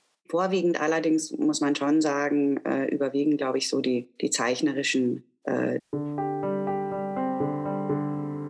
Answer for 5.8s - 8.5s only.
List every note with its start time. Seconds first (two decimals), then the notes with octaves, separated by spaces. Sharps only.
5.93 D3
6.18 G4
6.43 G3
6.67 G4
6.92 G3
7.16 C4
7.40 D3
7.65 G3
7.89 D3